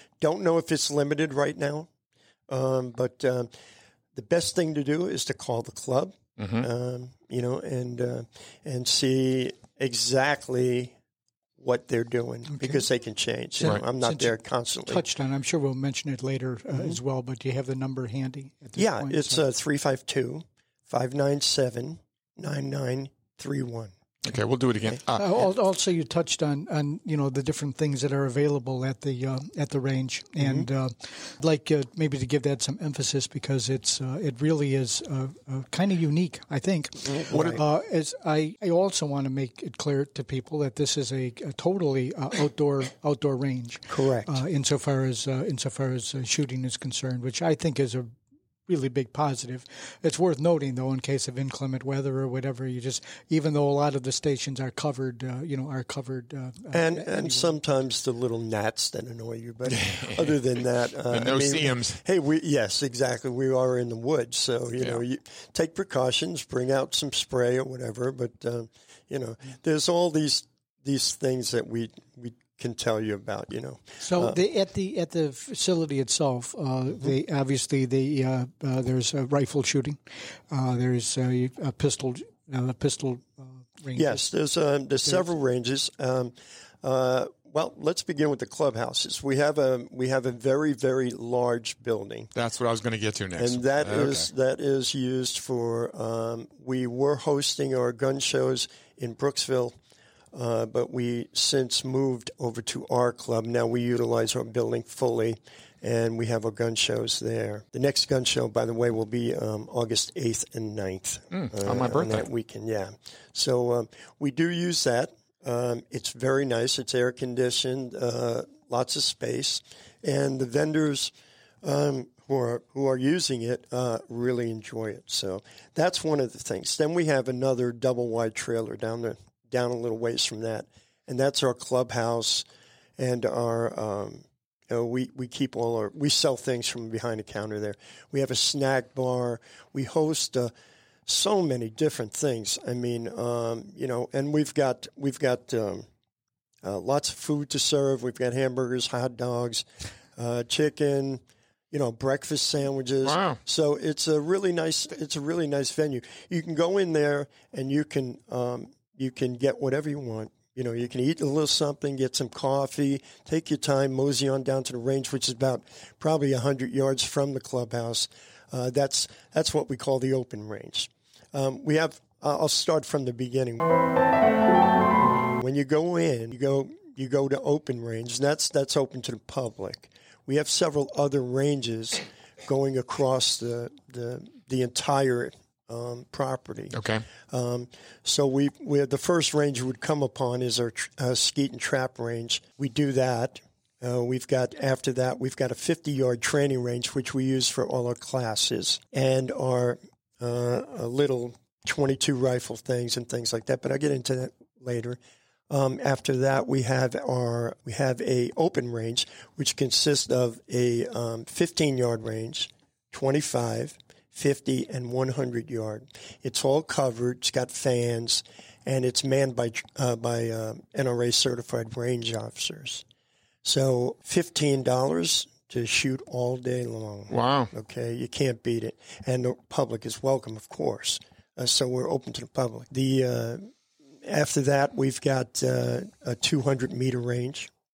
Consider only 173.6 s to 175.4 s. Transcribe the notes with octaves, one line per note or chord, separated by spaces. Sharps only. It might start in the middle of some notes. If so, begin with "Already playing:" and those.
Already playing: E3 C6
C4 B5
C4 A5
E5
A3 F#5
A5
F#3
G5
A5
A3
C6
B5
B2 C6